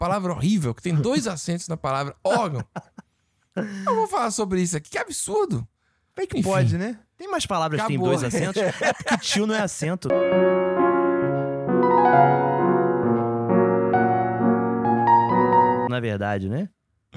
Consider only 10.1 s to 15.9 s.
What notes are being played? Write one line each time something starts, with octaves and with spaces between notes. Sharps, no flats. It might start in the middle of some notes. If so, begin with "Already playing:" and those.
Already playing: F#3 C#4 F4 C#5 D#5
F#3 C#5
C#4 F4
C#3
F#3 B3 F4
B5
A#5
G#5
F#5
C#3 F5
F#3 B3 F4
A#2
F#3 A#3 C#4
A#2 F#5
F#3 A#3 C#4
A#2 G#5
A#5
F#3 B3 B5
A#5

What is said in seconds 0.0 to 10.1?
palavra horrível, que tem dois acentos na palavra órgão. Eu vou falar sobre isso aqui, que absurdo. Bem que Enfim. pode, né? Tem mais palavras que tem Acabou. dois acentos? É porque tio não é acento,